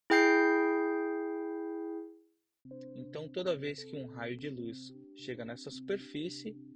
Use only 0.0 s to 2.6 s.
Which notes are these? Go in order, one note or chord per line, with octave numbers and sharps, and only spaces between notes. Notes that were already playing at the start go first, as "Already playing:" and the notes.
E4 G#4 G5 G6 C7